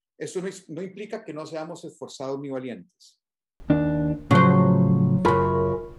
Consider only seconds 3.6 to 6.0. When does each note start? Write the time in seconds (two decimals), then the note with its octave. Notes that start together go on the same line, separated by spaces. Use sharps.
3.70 D#2 D4
4.31 A2 C#3 F3 F#3 C5
5.25 F#2 C#3 F4 A#4 B5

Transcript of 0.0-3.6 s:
esto no, no implica que no seamos esforzados ni valientes